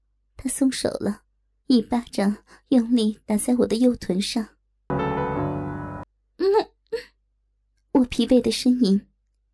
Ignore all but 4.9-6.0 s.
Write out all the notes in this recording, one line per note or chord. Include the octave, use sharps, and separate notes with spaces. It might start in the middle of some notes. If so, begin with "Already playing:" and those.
Already playing: E1 D2 C#3 F#3 B4
A4
B4
G1 G2 D3 F#3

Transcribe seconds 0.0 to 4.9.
他松手了，一巴掌用力打在我的右臀上。